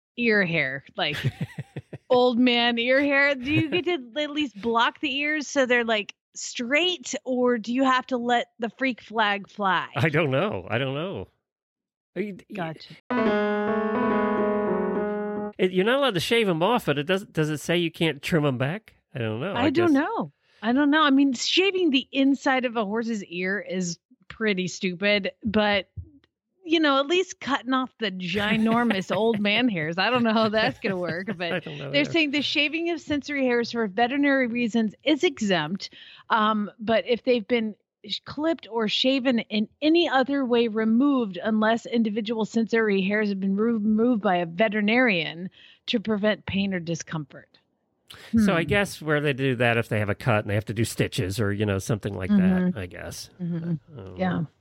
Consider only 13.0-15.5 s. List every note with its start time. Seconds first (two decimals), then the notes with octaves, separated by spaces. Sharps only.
13.10 B3
13.17 A3
13.26 G#3
13.67 A3
13.95 B3
14.03 A3
14.10 G#3
14.38 G#3
14.67 F#3
14.95 G#3
15.37 G#3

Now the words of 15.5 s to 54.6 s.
You're not allowed to shave them off, but it does. Does it say you can't trim them back? I don't know. I, I don't know. I don't know. I mean, shaving the inside of a horse's ear is pretty stupid, but you know, at least cutting off the ginormous old man hairs. I don't know how that's going to work, but they're either. saying the shaving of sensory hairs for veterinary reasons is exempt. Um, but if they've been clipped or shaven in any other way removed unless individual sensory hairs have been removed by a veterinarian to prevent pain or discomfort. So I hmm. guess where they do that if they have a cut and they have to do stitches or you know something like mm-hmm. that. I guess. Mm-hmm. Yeah.